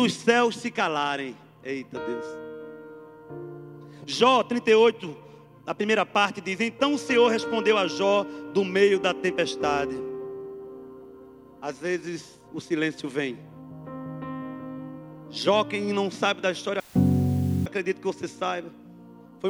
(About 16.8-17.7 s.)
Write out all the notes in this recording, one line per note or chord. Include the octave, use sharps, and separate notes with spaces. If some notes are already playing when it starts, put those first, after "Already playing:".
F#2 C#3 F#3 B3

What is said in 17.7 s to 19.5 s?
acredito que você saiba. Foi